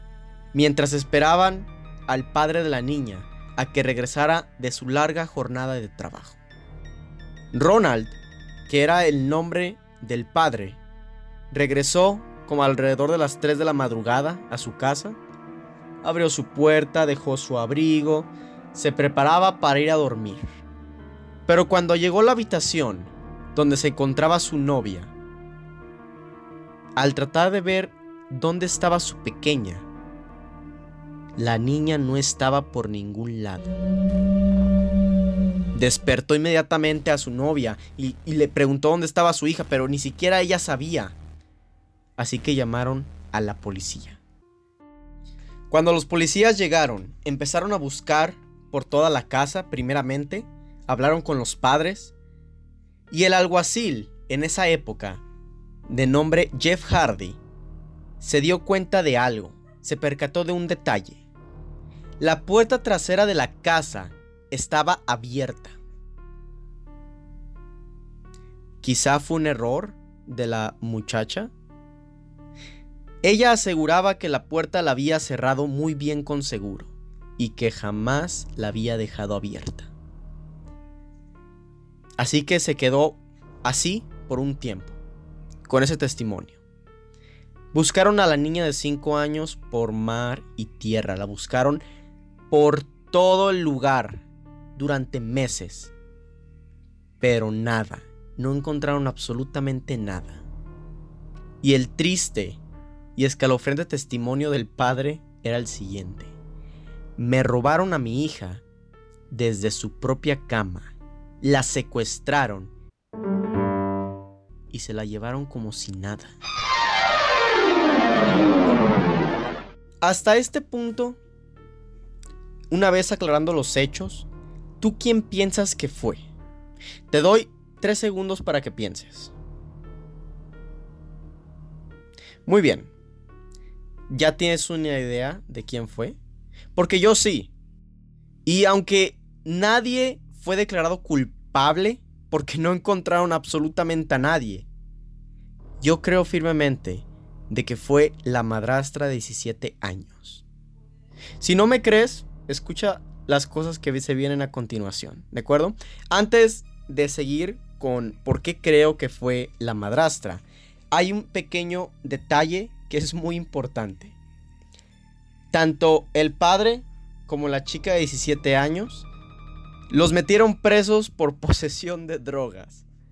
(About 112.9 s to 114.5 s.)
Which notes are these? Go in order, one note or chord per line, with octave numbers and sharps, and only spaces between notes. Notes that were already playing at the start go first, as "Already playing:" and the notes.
A3
G3
A3
A3
G2